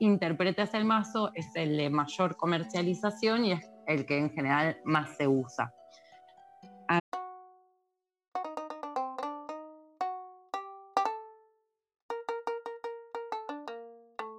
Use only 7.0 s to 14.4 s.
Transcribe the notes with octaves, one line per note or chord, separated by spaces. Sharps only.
F#4
F#4
D#4
D#4
D#4
D4
C4
C4
D4
D#4
F#4
G4
G4
A4
A#4
A#4
A#4
A#4
A#4
A#4
A4
D4
A#3
A3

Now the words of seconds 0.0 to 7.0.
interpreta ese mazo, es el de mayor comercialización y es el que en general más se usa. A